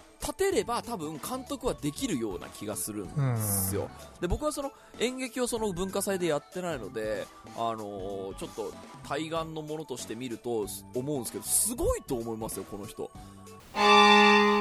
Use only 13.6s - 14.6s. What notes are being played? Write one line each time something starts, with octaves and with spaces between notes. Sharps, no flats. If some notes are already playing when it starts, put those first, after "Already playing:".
G#3 A5 D6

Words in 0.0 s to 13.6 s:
立てれば多分監督はできるような気がするんですよ。で、僕はその演劇をその文化祭でやってないので、あのーちょっと対岸のものとして見ると思うんですけど、すごいと思いますよ、この人。